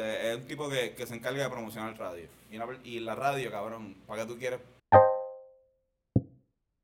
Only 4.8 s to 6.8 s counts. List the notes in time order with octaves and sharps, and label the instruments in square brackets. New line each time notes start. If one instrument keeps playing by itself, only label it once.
[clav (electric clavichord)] C5 D#5 G5 A5